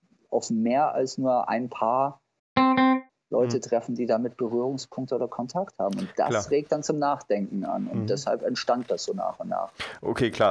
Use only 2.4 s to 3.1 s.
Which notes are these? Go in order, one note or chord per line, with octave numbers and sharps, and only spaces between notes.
C4
C4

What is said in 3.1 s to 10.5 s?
Leute mhm. treffen, die damit Berührungspunkte oder Kontakt haben. Und das klar. regt dann zum Nachdenken an. Und mhm. deshalb entstand das so nach und nach. Okay, klar.